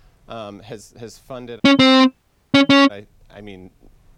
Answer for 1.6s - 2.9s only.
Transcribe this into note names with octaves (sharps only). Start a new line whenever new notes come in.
C#4
C4
C#4
C#4